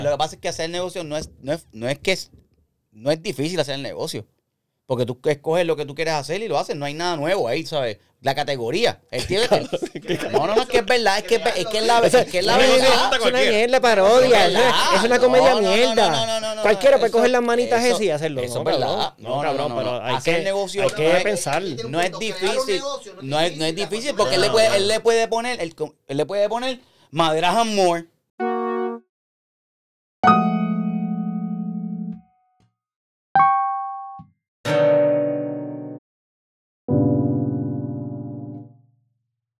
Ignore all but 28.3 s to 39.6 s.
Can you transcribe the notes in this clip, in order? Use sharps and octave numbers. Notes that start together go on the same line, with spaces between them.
A#3 F#4
F3 G#3 A3 F#5 D#6
G5 C#6
B2 D3 D#3 F#3 D#5 G5
G2 A#2 C#3 G3 B3